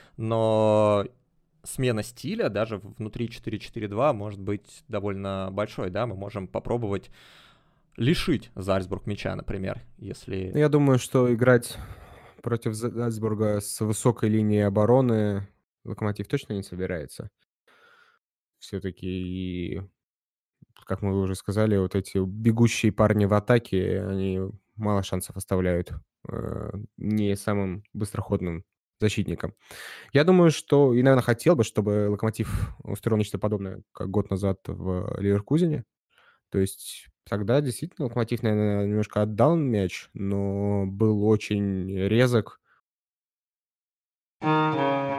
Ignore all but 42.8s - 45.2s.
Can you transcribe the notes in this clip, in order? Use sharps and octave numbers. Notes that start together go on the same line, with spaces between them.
D#3
C#3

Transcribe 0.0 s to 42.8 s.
Но смена стиля даже внутри 4-4-2 может быть довольно большой, да, мы можем попробовать лишить Зальцбург мяча, например, если... Я думаю, что играть против Зальцбурга с высокой линией обороны Локомотив точно не собирается. Все-таки, как мы уже сказали, вот эти бегущие парни в атаке, они мало шансов оставляют э, не самым быстроходным защитником. Я думаю, что, и, наверное, хотел бы, чтобы Локомотив устроил нечто подобное, как год назад в Ливеркузине. То есть тогда действительно Локомотив, наверное, немножко отдал мяч, но был очень резок,